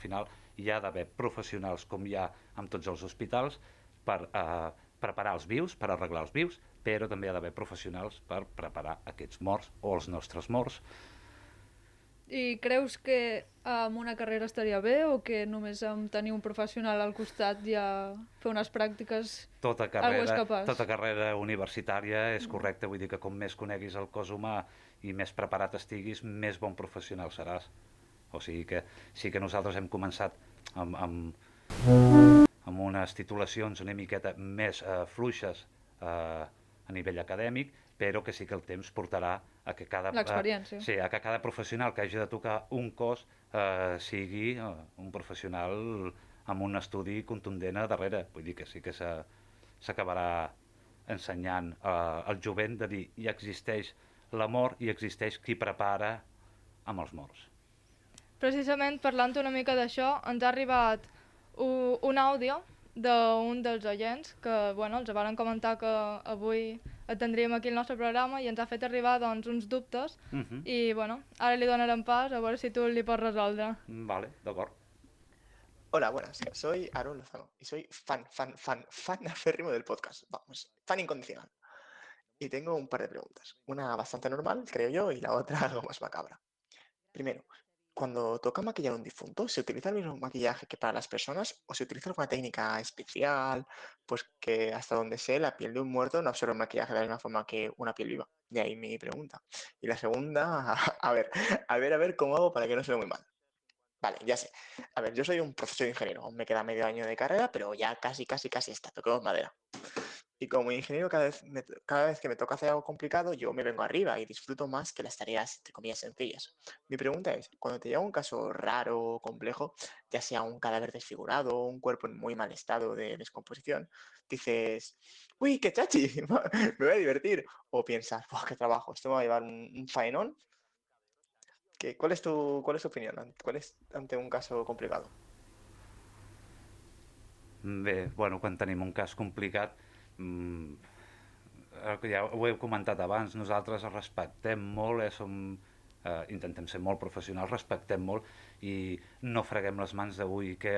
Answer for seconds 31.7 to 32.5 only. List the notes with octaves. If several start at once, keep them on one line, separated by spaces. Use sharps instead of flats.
B2
D4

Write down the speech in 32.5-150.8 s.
amb unes titulacions una miqueta més eh, fluixes eh, a nivell acadèmic, però que sí que el temps portarà a que cada, eh, sí, a que cada professional que hagi de tocar un cos eh, sigui eh, un professional amb un estudi contundent a darrere. Vull dir que sí que s'acabarà ensenyant eh, al jovent de dir hi existeix la mort i existeix qui prepara amb els morts. Precisament parlant una mica d'això, ens ha arribat un àudio d'un dels oients que bueno, els varen comentar que avui atendríem aquí el nostre programa i ens ha fet arribar doncs, uns dubtes Uh -huh. i bueno, ara li donarem pas a veure si tu li pots resoldre. Vale, d'acord. Hola, buenas. Soy Aaron Lozano y soy fan, fan, fan, fan aférrimo del podcast. Vamos, fan incondicional. Y tengo un par de preguntas. Una bastante normal, creo yo, y la otra algo más macabra. Primero, cuando toca maquillar a un difunto, ¿se utiliza el mismo maquillaje que para las personas o se utiliza alguna técnica especial? Pues que hasta donde sé, la piel de un muerto no absorbe el maquillaje de la misma forma que una piel viva. De ahí mi pregunta. Y la segunda, a ver, a ver, a ver cómo hago para que no se vea muy mal. Vale, ya sé. A ver, yo soy un profesor ingeniero, aún me queda medio año de carrera, pero ya casi, casi, casi está, toquemos madera. Y como ingeniero, cada vez, me- cada vez que me toca hacer algo complicado, yo me vengo arriba y disfruto más que las tareas, entre comillas, sencillas. Mi pregunta es, cuando te llega un caso raro o complejo, ya sea un cadáver desfigurado un cuerpo en muy mal estado de descomposición, dices, uy, qué chachi, me voy a divertir. O piensas, "Buah, qué trabajo, esto me va a llevar un, un faenón. ¿Qué- ¿Cuál es tu, cuál es tu opinión? ¿Cuál es ante un caso complicado? Bé, bueno, quan tenim un cas complicat, ja ho he comentat abans, nosaltres respectem molt, eh, som, eh, intentem ser molt professionals, respectem molt i no freguem les mans d'avui que